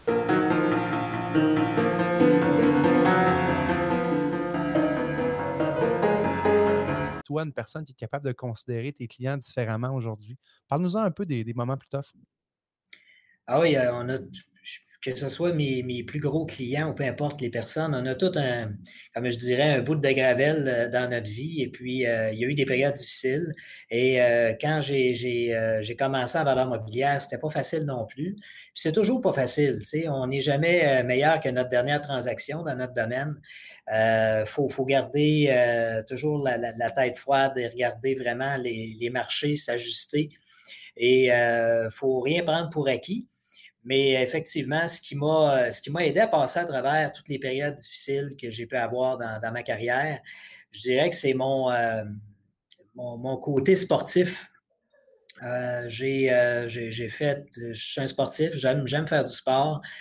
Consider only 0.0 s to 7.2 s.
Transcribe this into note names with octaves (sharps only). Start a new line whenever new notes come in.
A#1 A#3 A#4
D#3 F#3 F#4
D#3 F3 F4
A#1
A#1
A#1
D#3
A#1
F3 A#3
F3
D3 B3
F#1
A#3
D3 B3
B3
F3 B3
B3
F#1 F#3 F#4
F2
D2
F3
F3 B3
D3
F3
D2
D2 D#3 D#4
D2 B3
F#2 B3
F#1
F#1 D#3 D#4
B4
F3 A#3 A#4
F#1 G#3 G#4
F#2
F#2 G#3 G#4
F#1
D2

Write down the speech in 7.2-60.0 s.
toi une personne qui est capable de considérer tes clients différemment aujourd'hui. Parle-nous-en un peu des, moments plus tough. Ah oui, euh, on a que ce soit mes, mes, plus gros clients ou peu importe les personnes, on a tout un, comme je dirais, un bout de gravel euh, dans notre vie. Et puis, euh, il y a eu des périodes difficiles. Et euh, quand j'ai, j'ai, j'ai commencé en valeur mobilière, c'était pas facile non plus. Puis c'est toujours pas facile. Sais, on n'est jamais meilleur que notre dernière transaction dans notre domaine. Euh, faut, faut garder toujours la, la, tête froide et regarder vraiment les, les marchés s'ajuster. Et euh, faut rien prendre pour acquis. Mais effectivement, ce qui m'a ce qui m'a aidé à passer à travers toutes les périodes difficiles que j'ai pu avoir dans, ma carrière, je dirais que c'est mon, euh, mon, côté sportif. Euh, j'ai euh, fait, je suis un sportif, j'aime j'aime faire du sport.